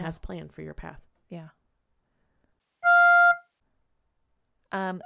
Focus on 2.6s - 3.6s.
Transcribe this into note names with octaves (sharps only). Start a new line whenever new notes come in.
F5 F6